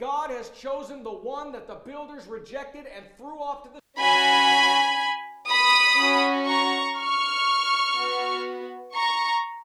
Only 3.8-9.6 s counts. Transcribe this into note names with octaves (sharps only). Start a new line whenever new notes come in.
C#4 F#4 G#5 B5
B5 D#6
C#4 F#4
A#5 C#6
C#6 F6
B3 F#4
A#5 C#6